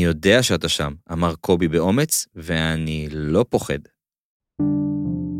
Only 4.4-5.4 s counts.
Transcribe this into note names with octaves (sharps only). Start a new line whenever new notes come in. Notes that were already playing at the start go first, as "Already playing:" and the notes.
F2 D3 G3 D4
E2 C3 F3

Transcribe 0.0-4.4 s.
יודע שאתה שם, אמר קובי באומץ, ואני לא פוחד.